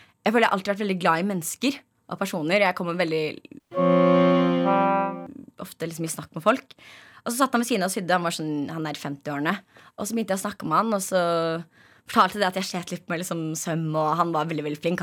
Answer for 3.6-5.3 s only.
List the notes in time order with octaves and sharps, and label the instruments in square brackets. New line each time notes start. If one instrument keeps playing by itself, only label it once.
[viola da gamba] F3 C4 [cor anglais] C#5
[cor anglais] G3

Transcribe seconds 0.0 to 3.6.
Jeg føler jeg alltid har vært veldig glad i mennesker og personer. Jeg kommer veldig